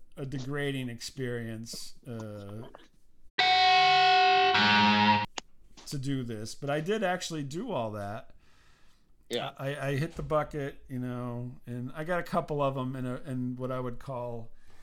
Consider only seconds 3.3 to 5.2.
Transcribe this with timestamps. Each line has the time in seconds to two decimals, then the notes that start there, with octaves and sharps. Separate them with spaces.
3.39 G4 F#5
4.54 G#2